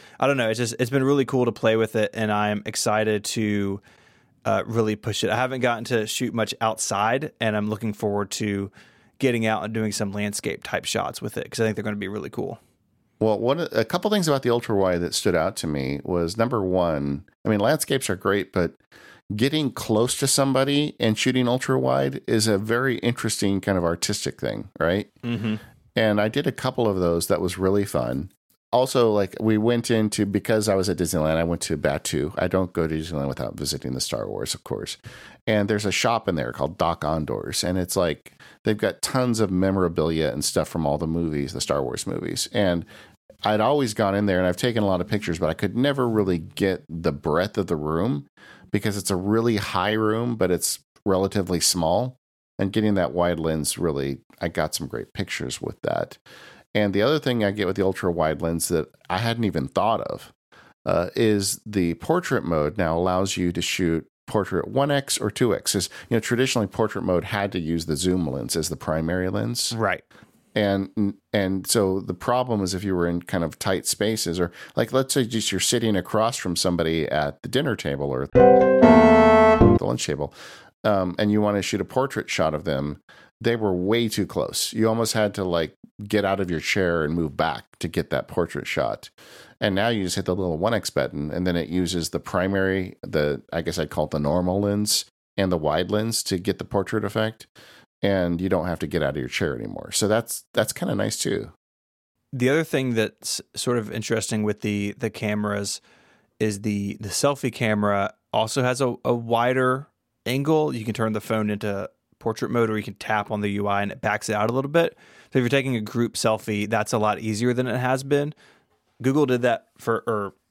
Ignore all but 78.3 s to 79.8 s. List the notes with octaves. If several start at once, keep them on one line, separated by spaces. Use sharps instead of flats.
C3 G3 B4 C5 F#5
C5
E2 A3 A#3 A4 E5
G2 A#2 F4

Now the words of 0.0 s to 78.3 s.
I don't know. It's just it's been really cool to play with it, and I'm excited to uh, really push it. I haven't gotten to shoot much outside, and I'm looking forward to getting out and doing some landscape type shots with it because I think they're going to be really cool. Well, one a couple things about the ultra wide that stood out to me was number one. I mean, landscapes are great, but getting close to somebody and shooting ultra wide is a very interesting kind of artistic thing, right? Mm-hmm. And I did a couple of those. That was really fun. Also, like we went into because I was at Disneyland, I went to Batuu. I don't go to Disneyland without visiting the Star Wars, of course. And there's a shop in there called Dok-Ondar's, and it's like they've got tons of memorabilia and stuff from all the movies, the Star Wars movies. And I'd always gone in there and I've taken a lot of pictures, but I could never really get the breadth of the room because it's a really high room, but it's relatively small. And getting that wide lens really, I got some great pictures with that. And the other thing I get with the ultra wide lens that I hadn't even thought of uh, is the portrait mode now allows you to shoot portrait 1x or 2x. Is you know traditionally portrait mode had to use the zoom lens as the primary lens, Right. And and so the problem is if you were in kind of tight spaces or like let's say just you're sitting across from somebody at the dinner table or at